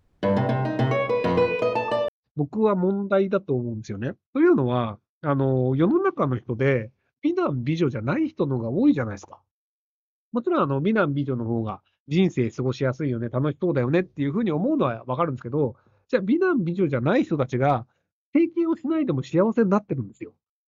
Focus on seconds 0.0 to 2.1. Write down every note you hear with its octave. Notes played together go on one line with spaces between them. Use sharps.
G2
C3
C3
D#4
C3
C#5
B4
F2
B4
D#5
A5
D5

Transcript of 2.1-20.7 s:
僕は問題だと思うんですよね。というのは、あの、世の中の人で、美男美女じゃない人の方が多いじゃないですか。もちろんあの、美男美女の方が人生過ごしやすいよね、楽しそうだよねっていうふうに思うのはわかるんですけど、じゃあ美男美女じゃない人たちが、経験をしないでも幸せになってるんですよ。